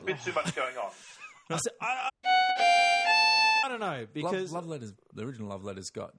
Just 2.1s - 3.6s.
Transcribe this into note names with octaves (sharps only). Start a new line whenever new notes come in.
F#5
F5 G5
A5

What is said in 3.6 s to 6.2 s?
I don't know because love, love letters. The original love letters got